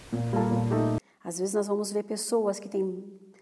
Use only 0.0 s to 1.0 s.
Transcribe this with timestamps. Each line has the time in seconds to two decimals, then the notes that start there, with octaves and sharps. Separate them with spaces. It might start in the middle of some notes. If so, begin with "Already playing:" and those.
0.13 A#2
0.33 G3 A#3 F4 A4
0.51 A#2
0.70 A3 D#4 G4